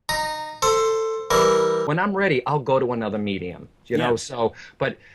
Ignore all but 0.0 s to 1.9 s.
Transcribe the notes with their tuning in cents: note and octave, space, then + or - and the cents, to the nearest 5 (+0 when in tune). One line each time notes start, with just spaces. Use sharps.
D#4 -20 A#5 +0
A4 +15 C5 +0
E3 +0 G3 +0 A#4 +0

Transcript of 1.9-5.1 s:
when I'm ready, I'll go to another medium. You know, so but